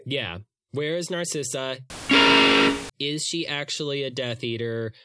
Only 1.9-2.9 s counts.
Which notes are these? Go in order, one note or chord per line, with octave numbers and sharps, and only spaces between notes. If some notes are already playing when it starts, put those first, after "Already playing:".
C#4 G#4 A#4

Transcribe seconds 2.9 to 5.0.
Is she actually a Death Eater?